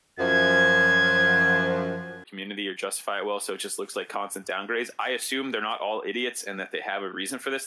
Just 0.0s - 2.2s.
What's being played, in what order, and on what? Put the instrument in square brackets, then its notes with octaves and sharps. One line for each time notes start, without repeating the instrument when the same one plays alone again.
[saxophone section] F#2 F3 [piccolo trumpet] G#6